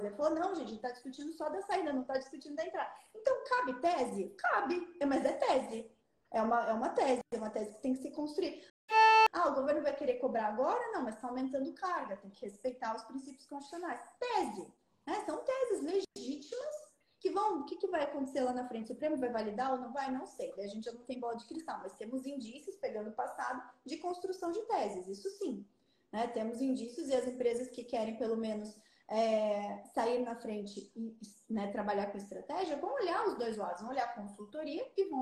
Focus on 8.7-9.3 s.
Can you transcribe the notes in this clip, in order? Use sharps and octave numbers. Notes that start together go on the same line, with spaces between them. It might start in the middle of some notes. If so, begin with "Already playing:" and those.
A4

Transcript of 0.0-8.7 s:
Ele falou, não, gente, está discutindo só da saída, não está discutindo da entrada. Então, cabe tese? Cabe, mas é tese. É uma, é uma tese, é uma tese que tem que se construir.